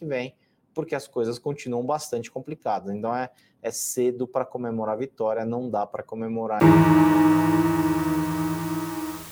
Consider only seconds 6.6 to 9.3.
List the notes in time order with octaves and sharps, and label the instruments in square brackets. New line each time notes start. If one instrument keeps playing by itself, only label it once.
[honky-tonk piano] E2 G#2 E3 [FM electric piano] D#3